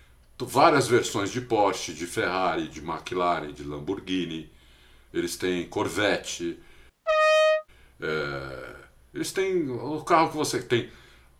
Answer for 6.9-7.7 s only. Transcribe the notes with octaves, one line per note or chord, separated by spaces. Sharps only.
D#5